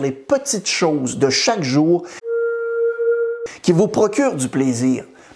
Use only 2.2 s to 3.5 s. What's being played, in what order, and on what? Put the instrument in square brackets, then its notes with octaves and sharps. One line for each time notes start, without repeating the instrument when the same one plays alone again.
[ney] A#4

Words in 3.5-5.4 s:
qui vous procurent du plaisir